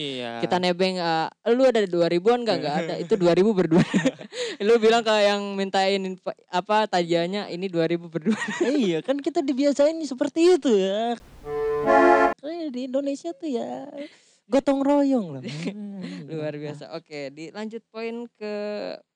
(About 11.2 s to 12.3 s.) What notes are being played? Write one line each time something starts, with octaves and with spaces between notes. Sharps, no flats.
D3
A3 C#4 F4